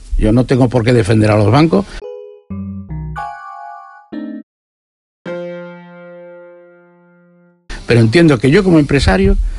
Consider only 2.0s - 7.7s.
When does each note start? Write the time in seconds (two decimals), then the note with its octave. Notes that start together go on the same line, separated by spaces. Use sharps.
2.02 G#4 B4
2.50 F#2 G3
2.89 B1 D#3
3.16 F5 G5 G#5 C#6 D6 F#6
4.12 A3 C4 D4 D#4
5.26 F3 C5